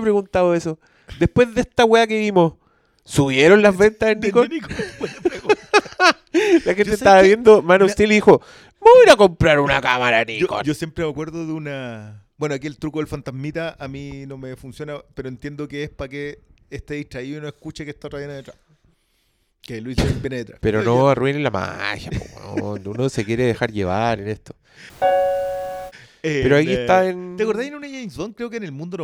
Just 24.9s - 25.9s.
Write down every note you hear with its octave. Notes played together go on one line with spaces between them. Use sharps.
C#5 F#5